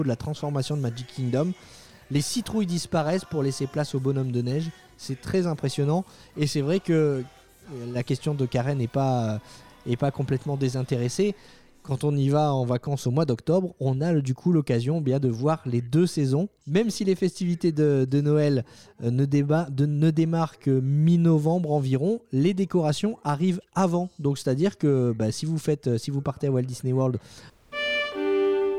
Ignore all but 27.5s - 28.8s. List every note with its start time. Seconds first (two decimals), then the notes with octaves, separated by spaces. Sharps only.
27.74 D5
28.15 D4 G4